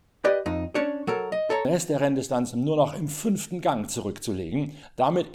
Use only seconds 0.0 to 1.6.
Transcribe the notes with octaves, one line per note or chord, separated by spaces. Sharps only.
G4 B4 D5 D#5
F2 D#4
C#4 D4 C#5
F#3 A4 A#4
D#5
A4 C#5 A#5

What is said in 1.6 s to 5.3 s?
Rest der Renndistanz nur noch im fünften Gang zurückzulegen. Damit